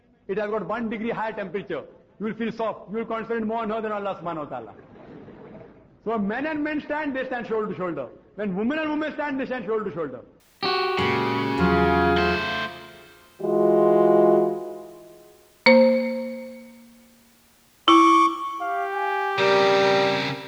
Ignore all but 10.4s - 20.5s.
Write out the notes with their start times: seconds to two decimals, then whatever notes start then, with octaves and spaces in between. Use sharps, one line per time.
10.63 F#4 G4
10.98 A#2 C#3 G#3
11.58 E2 F3 F#3 F4 G#4
12.17 A3 C5
13.41 E3 G#3 F4 F#4
15.66 A#3 C5
17.88 E4 C#6 D6
18.60 G4 F5
18.93 G#5
19.38 C#3 G3 C4 A#4
19.83 A#4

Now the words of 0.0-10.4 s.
it has got one degree higher temperature. You will feel soft. You will concentrate more on her than Allah subhanahu wa ta'ala. So men and men stand, they stand shoulder to shoulder. When women and women stand, they stand shoulder to shoulder.